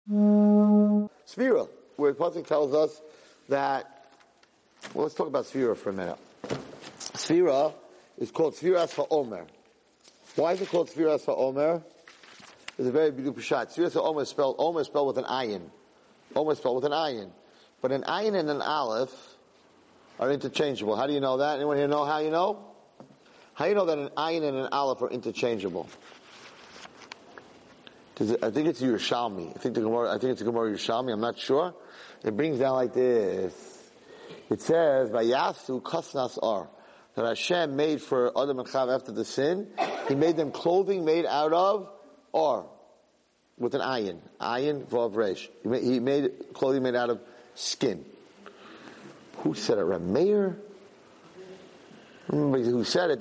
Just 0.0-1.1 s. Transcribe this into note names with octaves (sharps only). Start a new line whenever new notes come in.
G#3